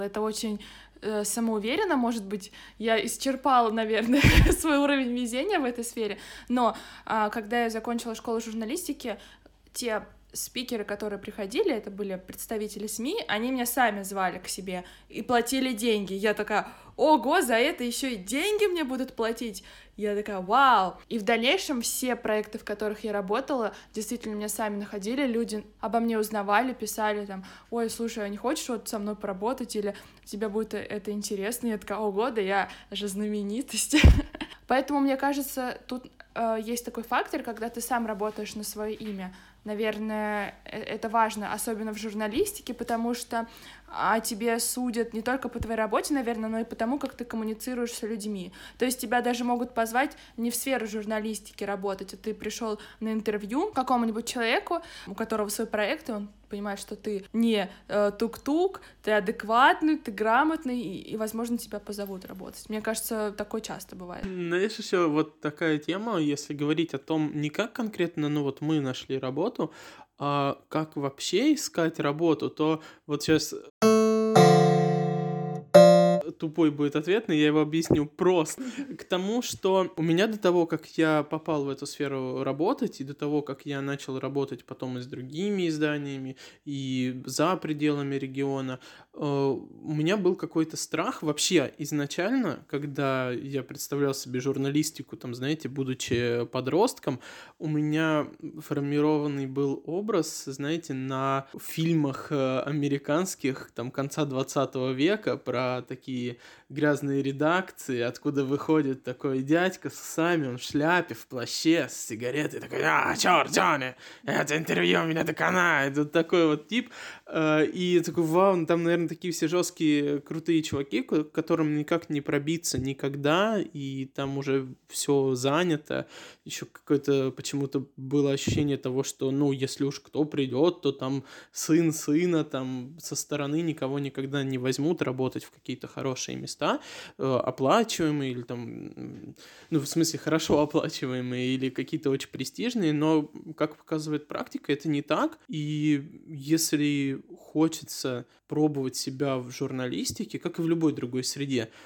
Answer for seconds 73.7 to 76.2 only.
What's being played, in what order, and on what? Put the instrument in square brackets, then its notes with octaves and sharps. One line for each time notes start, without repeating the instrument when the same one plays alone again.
[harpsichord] A3
D3 F3
[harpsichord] F3 [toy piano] D5